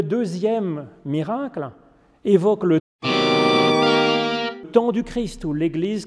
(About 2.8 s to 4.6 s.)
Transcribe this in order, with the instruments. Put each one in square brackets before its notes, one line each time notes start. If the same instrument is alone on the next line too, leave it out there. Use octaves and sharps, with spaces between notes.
[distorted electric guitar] C3 F#3 [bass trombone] D#3 [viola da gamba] A3 B3 G4 [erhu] D6
[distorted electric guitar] A#4 F5